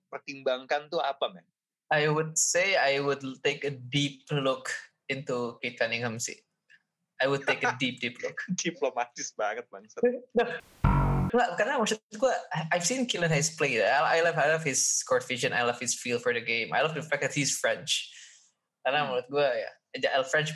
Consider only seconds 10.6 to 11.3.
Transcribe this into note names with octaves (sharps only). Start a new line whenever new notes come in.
F#1